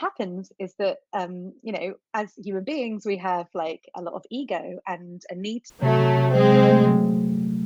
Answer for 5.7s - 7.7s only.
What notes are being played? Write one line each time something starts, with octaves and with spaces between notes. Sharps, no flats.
C3 F#3 A3
C3
C3
F#3 G#3 C4
C3
A3
F#3